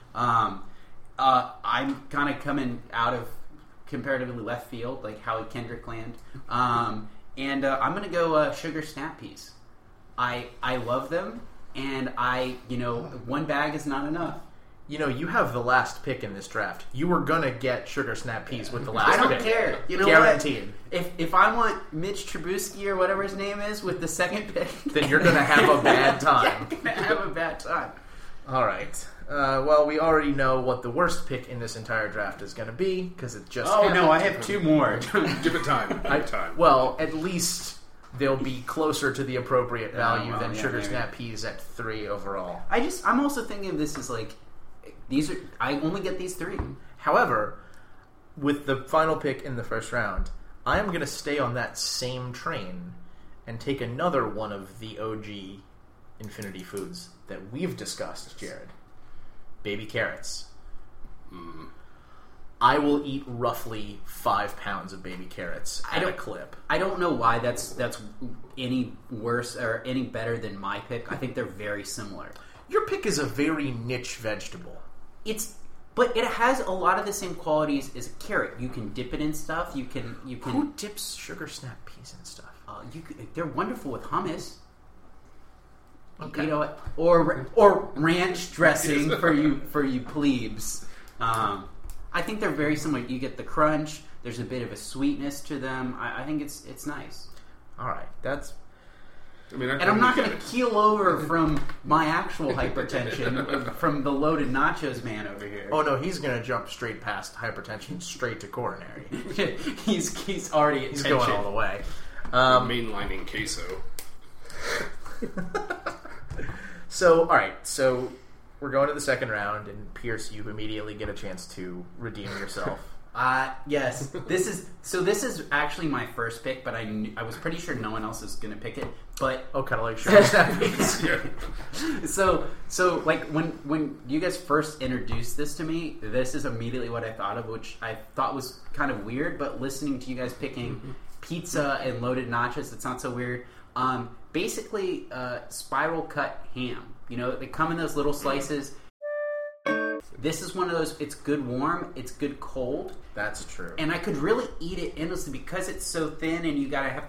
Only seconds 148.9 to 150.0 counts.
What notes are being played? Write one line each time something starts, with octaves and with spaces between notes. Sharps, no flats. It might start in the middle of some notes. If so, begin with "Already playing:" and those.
D5
A3 D#4 C#5 G6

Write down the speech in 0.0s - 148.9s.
Um, uh, I'm kind of coming out of comparatively left field, like Howie Kendrick land, um, and uh, I'm going to go uh, sugar snap peas. I I love them, and I you know one bag is not enough. You know, you have the last pick in this draft. You were gonna get sugar snap peas with the last. I don't pick. care. You know Guaranteed. what? If if I want Mitch Trubisky or whatever his name is with the second pick, Then you're gonna have a bad time. I'm gonna have a bad time. All right. Uh, well, we already know what the worst pick in this entire draft is going to be because it just. Oh happened. no, I have two more. Give it time. Give I- it time. Well, at least they'll be closer to the appropriate oh, value well, than yeah, sugar snap peas at three overall. I just I'm also thinking of this as like these are I only get these three. However, with the final pick in the first round, I am going to stay on that same train and take another one of the OG Infinity Foods that we've discussed, Jared. Baby carrots. Hmm. I will eat roughly five pounds of baby carrots I at a clip. I don't know why that's that's any worse or any better than my pick. I think they're very similar. Your pick is a very niche vegetable. It's but it has a lot of the same qualities as a carrot. You can dip it in stuff. You can you can Who dips sugar snap peas and stuff? Uh, you they're wonderful with hummus. Okay. You know? Or or ranch dressing for you for you plebes. Um, I think they're very similar. You get the crunch. There's a bit of a sweetness to them. I, I think it's it's nice. All right, that's I mean, I And I'm not going to keel over from my actual hypertension from the loaded nachos man over here. Oh no, he's gonna jump straight past hypertension, straight to coronary. he's he's already at He's tension. going all the way. Um, mainlining queso. so, all right, so we're going to the second round, and Pierce, you immediately get a chance to redeem yourself. Uh, yes, this is so. This is actually my first pick, but I knew, I was pretty sure no one else is going to pick it. But Oh, kind of like. Yeah. so so like when when you guys first introduced this to me, this is immediately what I thought of, which I thought was kind of weird. But listening to you guys picking pizza and loaded nachos, it's not so weird. Um, basically, uh, spiral cut ham. You know, they come in those little slices.